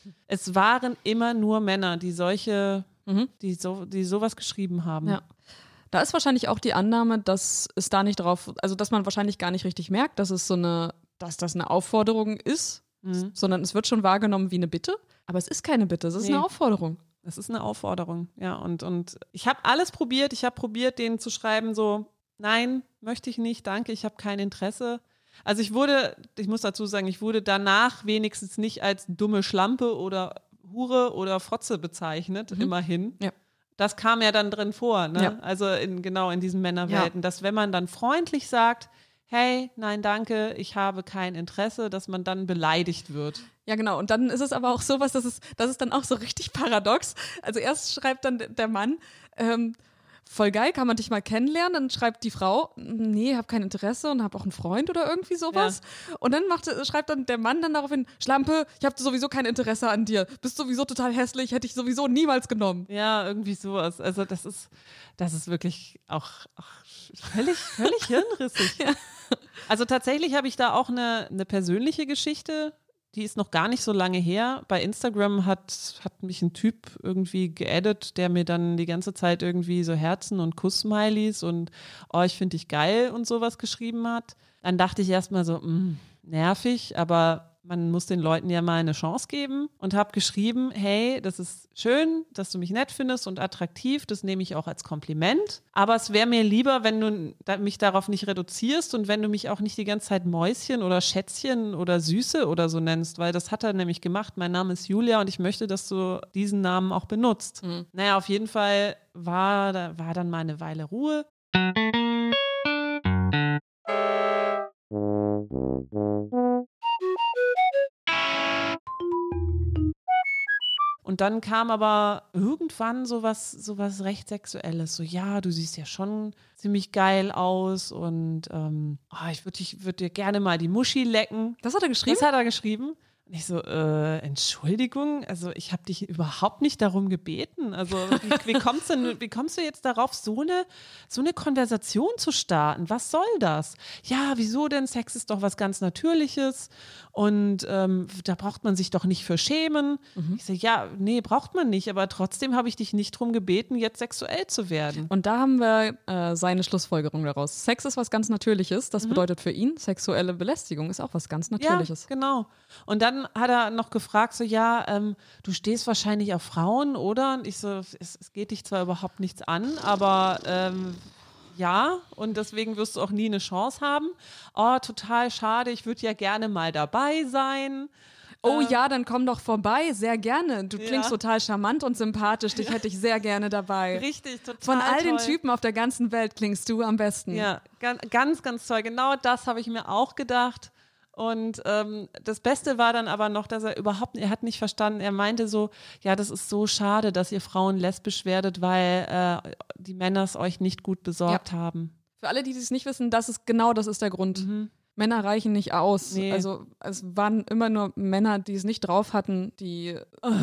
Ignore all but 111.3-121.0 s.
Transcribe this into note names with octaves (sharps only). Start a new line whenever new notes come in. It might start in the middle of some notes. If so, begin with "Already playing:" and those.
F#3
A3
A#3
C#5
D4
F#2
D3
G#3 G4 A4 C#5 D#5 E5
G#2
C2
G#2
B3
A#5
F#4
A#5
B4
F#5
C#5
C#4 E4
C6
F4
B5
E2
B2
G#2
D#4
F#5
C#7
G#6
F#7
D6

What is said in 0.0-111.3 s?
Es waren immer nur Männer, die solche, mhm. die so, die sowas geschrieben haben. Ja. Da ist wahrscheinlich auch die Annahme, dass es da nicht drauf, also dass man wahrscheinlich gar nicht richtig merkt, dass es so eine, dass das eine Aufforderung ist, mhm. sondern es wird schon wahrgenommen wie eine Bitte. Aber es ist keine Bitte, es ist nee. eine Aufforderung. Es ist eine Aufforderung, ja. Und, und ich habe alles probiert. Ich habe probiert, denen zu schreiben, so, nein, möchte ich nicht, danke, ich habe kein Interesse. Also ich wurde, ich muss dazu sagen, ich wurde danach wenigstens nicht als dumme Schlampe oder Hure oder Fotze bezeichnet, mhm. immerhin. Ja. Das kam ja dann drin vor, ne? Ja. Also in, genau in diesen Männerwelten, ja. dass wenn man dann freundlich sagt, hey, nein, danke, ich habe kein Interesse, dass man dann beleidigt wird. Ja, genau. Und dann ist es aber auch sowas, dass es, das ist dann auch so richtig paradox. Also erst schreibt dann der Mann, ähm, voll geil, kann man dich mal kennenlernen? Dann schreibt die Frau, nee, hab kein Interesse und hab auch einen Freund oder irgendwie sowas. Ja. Und dann macht, schreibt dann der Mann dann daraufhin, Schlampe, ich habe sowieso kein Interesse an dir. Bist sowieso total hässlich, hätte ich sowieso niemals genommen. Ja, irgendwie sowas. Also das ist, das ist wirklich auch, auch völlig, völlig hirnrissig. ja. Also tatsächlich habe ich da auch eine, eine persönliche Geschichte die ist noch gar nicht so lange her. Bei Instagram hat, hat mich ein Typ irgendwie geaddet, der mir dann die ganze Zeit irgendwie so Herzen und Kuss-Smileys und oh, ich finde dich geil und sowas geschrieben hat. Dann dachte ich erstmal so, mh, mm, nervig, aber man muss den Leuten ja mal eine Chance geben und habe geschrieben, hey, das ist schön, dass du mich nett findest und attraktiv, das nehme ich auch als Kompliment, aber es wäre mir lieber, wenn du mich darauf nicht reduzierst und wenn du mich auch nicht die ganze Zeit Mäuschen oder Schätzchen oder Süße oder so nennst, weil das hat er nämlich gemacht. Mein Name ist Julia und ich möchte, dass du diesen Namen auch benutzt. Mhm. Naja, auf jeden Fall war, da war dann mal eine Weile Ruhe.